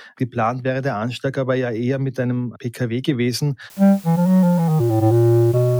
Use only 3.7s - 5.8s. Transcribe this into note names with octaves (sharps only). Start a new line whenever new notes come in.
G3
E3
F3
F#3
F3
E3
D#3
A#2
A2
A2
A#2
B2